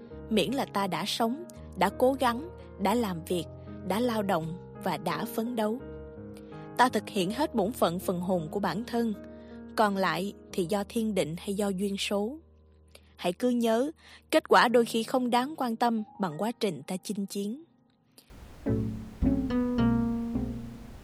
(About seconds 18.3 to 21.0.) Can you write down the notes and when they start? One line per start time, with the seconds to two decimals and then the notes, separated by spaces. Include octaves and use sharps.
18.66 B1 A2 F#3 A3 C#4
19.22 B1 A2 F#3 A3 C4 C#4
19.50 B3
19.78 B1 B2 G#3 A#3 C4
20.34 B1 B2 G#3 C4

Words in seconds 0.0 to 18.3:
miễn là ta đã sống, đã cố gắng, đã làm việc, đã lao động và đã phấn đấu. Ta thực hiện hết bổn phận phần hồn của bản thân, còn lại thì do thiên định hay do duyên số. Hãy cứ nhớ, kết quả đôi khi không đáng quan tâm bằng quá trình ta chinh chiến.